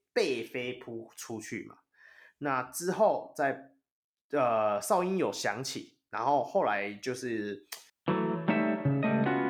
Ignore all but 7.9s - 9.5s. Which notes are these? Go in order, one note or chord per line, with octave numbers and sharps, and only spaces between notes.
E3 F#3 A3
G3 A3 D#4 C#5 E5
C#3
C#2 G3 A3 D#5
B3 C#4 F4 F#4